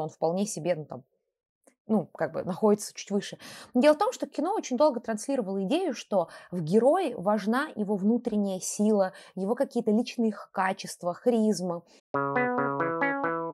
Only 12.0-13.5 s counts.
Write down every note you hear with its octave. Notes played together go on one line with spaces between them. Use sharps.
C#3
B3
C#3
E3
C#4
E3